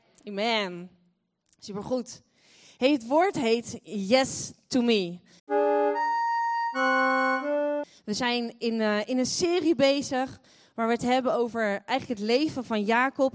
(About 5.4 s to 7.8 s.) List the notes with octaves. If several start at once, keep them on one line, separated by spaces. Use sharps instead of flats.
D4 G#4
A#5
C4 C#6 F#6
D4